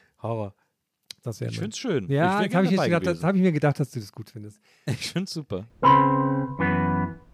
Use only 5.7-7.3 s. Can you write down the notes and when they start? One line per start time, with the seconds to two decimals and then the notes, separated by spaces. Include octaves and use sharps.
5.83 C#3 C4 B4 B5 C6
6.59 F#2 E3 B3